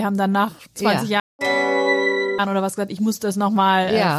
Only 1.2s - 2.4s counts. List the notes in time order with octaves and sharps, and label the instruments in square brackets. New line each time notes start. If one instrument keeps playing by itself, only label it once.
[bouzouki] G3 B3 [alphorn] C#4 [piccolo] B6